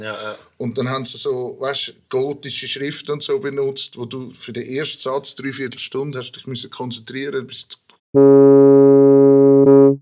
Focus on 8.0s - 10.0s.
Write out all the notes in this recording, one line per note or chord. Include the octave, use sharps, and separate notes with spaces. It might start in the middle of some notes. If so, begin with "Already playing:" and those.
C#3
C#3